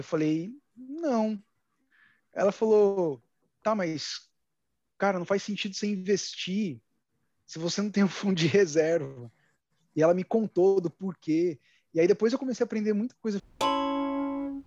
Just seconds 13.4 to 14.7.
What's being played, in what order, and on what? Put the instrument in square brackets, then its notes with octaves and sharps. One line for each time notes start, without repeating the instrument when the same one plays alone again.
[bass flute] C#4 [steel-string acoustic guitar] E4 C#5 [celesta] A5 C6 F#7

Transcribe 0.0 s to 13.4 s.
eu falei, não. Ela falou, tá, mas, cara, não faz sentido você investir se você não tem um fundo de reserva. E ela me contou do porquê. E aí depois eu comecei a aprender muita coisa